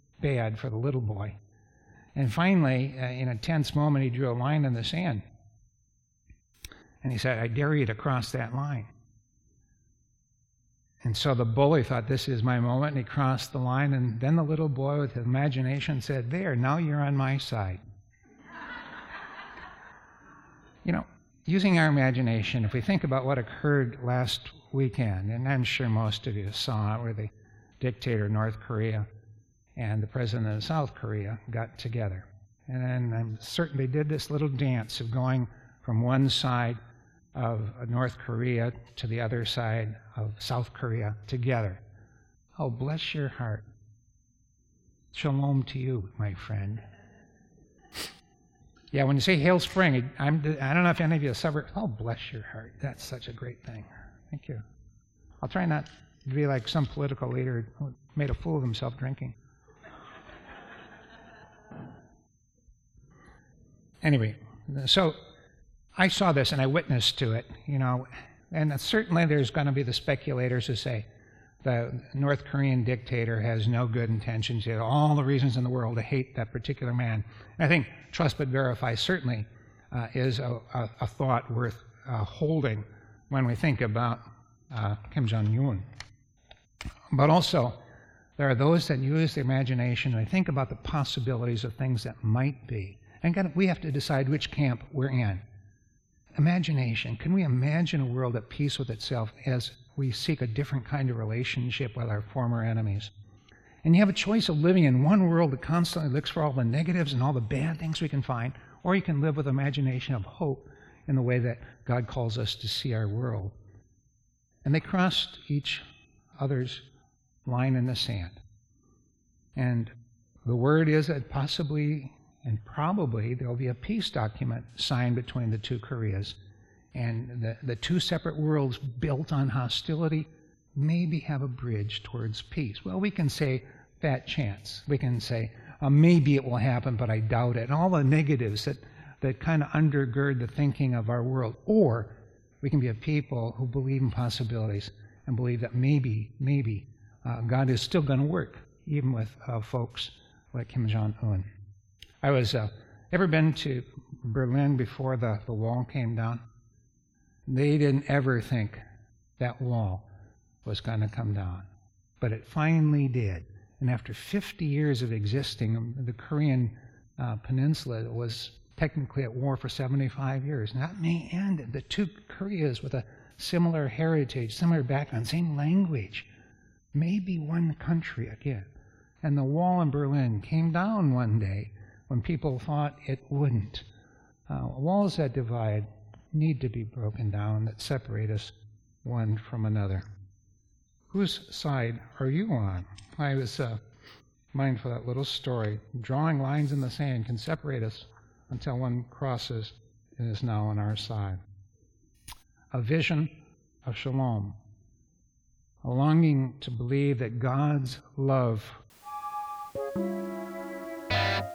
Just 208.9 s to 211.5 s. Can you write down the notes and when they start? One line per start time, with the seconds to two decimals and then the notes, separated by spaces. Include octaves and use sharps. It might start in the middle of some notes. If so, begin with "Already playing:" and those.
209.03 G#5 D6
209.75 G#4 C#5 F5
209.96 G3 C#4 E4 F4 C#5
211.11 G2 G3 B3 D#5 F5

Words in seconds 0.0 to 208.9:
bad for the little boy. And finally, uh, in a tense moment, he drew a line in the sand. And he said, I dare you to cross that line. And so the bully thought, This is my moment. And he crossed the line. And then the little boy, with imagination, said, There, now you're on my side. you know, using our imagination, if we think about what occurred last weekend, and I'm sure most of you saw it, where the dictator North Korea and the president of South Korea got together. And then I'm certain they did this little dance of going from one side of North Korea to the other side of South Korea together. Oh, bless your heart. Shalom to you, my friend. Yeah, when you say Hail Spring, I'm, I don't know if any of you have ever, oh, bless your heart. That's such a great thing. Thank you. I'll try not to be like some political leader who made a fool of himself drinking. Anyway, so I saw this and I witnessed to it, you know, and certainly there's going to be the speculators who say the North Korean dictator has no good intentions. He had all the reasons in the world to hate that particular man. And I think trust but verify certainly uh, is a, a, a, thought worth uh, holding when we think about uh, Kim Jong Un. But also, there are those that use the imagination and think about the possibilities of things that might be. And we have to decide which camp we're in. Imagination. Can we imagine a world at peace with itself as we seek a different kind of relationship with our former enemies? And you have a choice of living in one world that constantly looks for all the negatives and all the bad things we can find, or you can live with imagination of hope in the way that God calls us to see our world. And they crossed each other's line in the sand. And the word is that possibly and probably there'll be a peace document signed between the two Koreas. And the, the two separate worlds built on hostility maybe have a bridge towards peace. Well, we can say that chance. We can say uh, maybe it will happen, but I doubt it. And all the negatives that, that kind of undergird the thinking of our world. Or we can be a people who believe in possibilities and believe that maybe, maybe uh, God is still going to work, even with uh, folks like Kim Jong Un. I was uh, ever been to Berlin before the, the wall came down? They didn't ever think that wall was going to come down. But it finally did. And after 50 years of existing, the Korean uh, peninsula was technically at war for 75 years. And that may end the two Koreas with a similar heritage, similar background, same language, maybe one country again. And the wall in Berlin came down one day when people thought it wouldn't. Uh, walls that divide need to be broken down, that separate us one from another. Whose side are you on? I was uh, mindful of that little story. Drawing lines in the sand can separate us until one crosses and is now on our side. A vision of shalom, a longing to believe that God's love